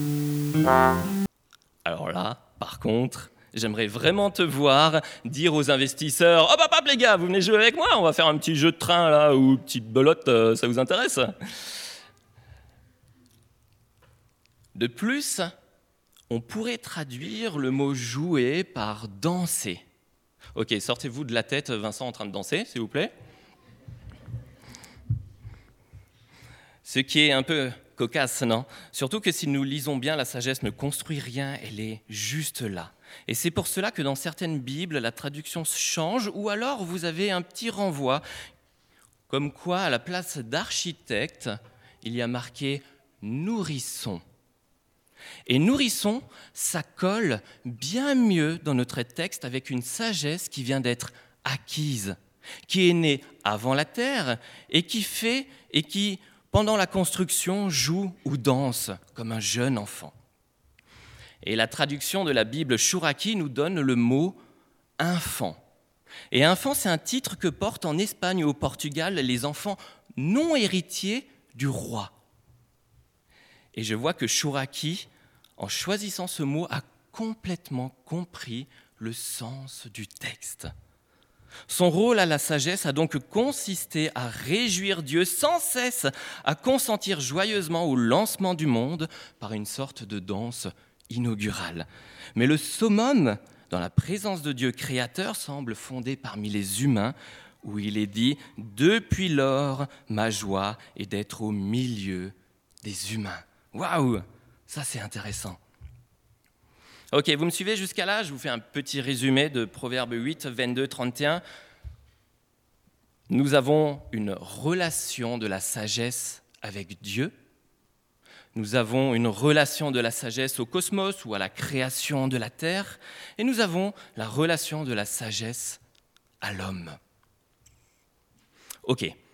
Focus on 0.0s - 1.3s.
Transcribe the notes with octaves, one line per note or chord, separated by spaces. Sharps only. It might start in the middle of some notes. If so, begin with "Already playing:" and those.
Already playing: D3
D#3
F2 C3 F3
G3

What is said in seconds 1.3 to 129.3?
Alors là, par contre, j'aimerais vraiment te voir dire aux investisseurs Oh, papa, les gars, vous venez jouer avec moi On va faire un petit jeu de train là, ou petite belote, euh, ça vous intéresse? De plus, on pourrait traduire le mot jouer par danser. Ok, sortez-vous de la tête Vincent en train de danser, s'il vous plaît. Ce qui est un peu cocasse, non? Surtout que si nous lisons bien, la sagesse ne construit rien, elle est juste là. Et c'est pour cela que dans certaines Bibles, la traduction change, ou alors vous avez un petit renvoi, comme quoi à la place d'architecte, il y a marqué nourrisson. Et nourrisson, ça colle bien mieux dans notre texte avec une sagesse qui vient d'être acquise, qui est née avant la terre et qui fait et qui, pendant la construction, joue ou danse comme un jeune enfant. Et la traduction de la Bible Shuraki nous donne le mot enfant. Et enfant, c'est un titre que portent en Espagne ou au Portugal les enfants non héritiers du roi. Et je vois que Shuraki, en choisissant ce mot, a complètement compris le sens du texte. Son rôle à la sagesse a donc consisté à réjouir Dieu sans cesse, à consentir joyeusement au lancement du monde par une sorte de danse inaugurale. Mais le summum dans la présence de Dieu créateur semble fondé parmi les humains, où il est dit Depuis lors, ma joie est d'être au milieu des humains. Waouh Ça, c'est intéressant. Ok, vous me suivez jusqu'à là? Je vous fais un petit résumé de Proverbe 8, 22, 31. Nous avons une relation de la sagesse avec Dieu. Nous avons une relation de la sagesse au cosmos ou à la création de la Terre. Et nous avons la relation de la sagesse à l'homme. Ok,